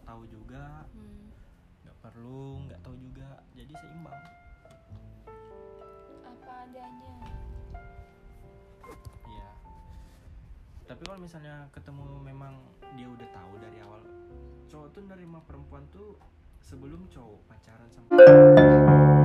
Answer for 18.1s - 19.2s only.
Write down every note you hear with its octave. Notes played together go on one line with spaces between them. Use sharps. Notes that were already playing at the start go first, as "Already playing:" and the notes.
Already playing: D4 F4
C5
D3 D5
D2 D#5
D2